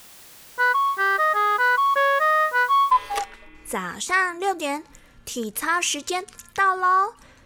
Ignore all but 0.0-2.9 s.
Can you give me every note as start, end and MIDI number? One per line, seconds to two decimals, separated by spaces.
0.59 0.74 71
0.74 0.92 85
0.98 1.16 67
1.19 1.34 75
1.34 1.56 68
1.58 1.74 71
1.77 1.94 85
1.96 2.18 73
2.20 2.46 75
2.53 2.64 71
2.69 2.85 85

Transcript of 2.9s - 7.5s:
早上六点，体操时间到喽！